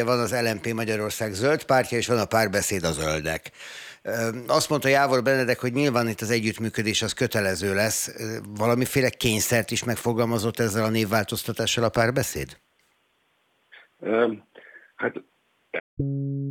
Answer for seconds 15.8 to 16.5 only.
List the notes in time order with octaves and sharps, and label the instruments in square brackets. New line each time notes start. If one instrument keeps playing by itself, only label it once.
[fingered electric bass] C#3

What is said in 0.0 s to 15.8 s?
van az LMP Magyarország zöld pártja, és van a párbeszéd a zöldek. Azt mondta Jávor Benedek, hogy nyilván itt az együttműködés az kötelező lesz. Valamiféle kényszert is megfogalmazott ezzel a névváltoztatással a párbeszéd? Hát